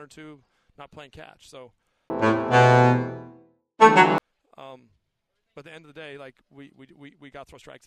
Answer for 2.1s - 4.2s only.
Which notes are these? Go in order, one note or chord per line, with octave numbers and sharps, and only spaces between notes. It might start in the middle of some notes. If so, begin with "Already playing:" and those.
Already playing: E2 C3 E3 A3 E4
A2
B2
G1 G2 E3 A3
F#3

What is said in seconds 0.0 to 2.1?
or two, not playing catch. So.